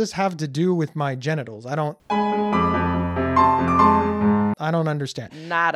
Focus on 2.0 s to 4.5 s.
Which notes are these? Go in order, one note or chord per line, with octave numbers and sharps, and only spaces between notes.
G#3 G#5 B5
G#3
F2 B5 D6
F2
F2
C3
C3 A5 C6
F2
D6
G#3 A5 C6
G#3
G#2